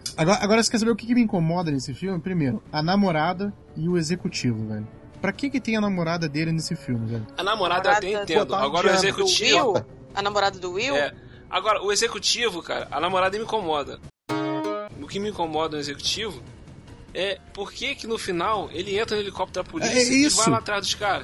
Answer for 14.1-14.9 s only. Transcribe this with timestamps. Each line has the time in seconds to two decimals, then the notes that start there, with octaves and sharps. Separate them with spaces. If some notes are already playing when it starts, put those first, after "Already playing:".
14.29 C#3 D#4
14.64 G#3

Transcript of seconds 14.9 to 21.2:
O que me incomoda no executivo é por que que no final ele entra no helicóptero da polícia É e isso. vai lá atrás dos caras.